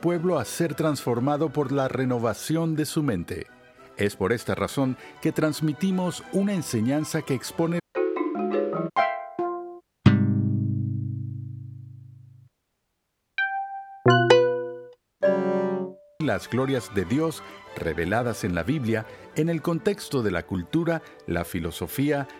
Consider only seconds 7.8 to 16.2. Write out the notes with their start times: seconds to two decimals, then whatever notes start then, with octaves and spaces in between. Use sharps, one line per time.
7.95 E4 F#4 A4 C5
8.16 D4 D#4 F4
8.35 G#3 F#4
8.51 D#4 F4 G4 G#4 B4 C#5
8.73 E3 F#3 E4
8.96 E5 F5 G5 C6
9.39 F4
10.06 G#2 C3 G3
13.38 G5
14.06 B2 F4 F#6
14.30 B4
15.23 C#3 F#3 G3 D5 D#5 B5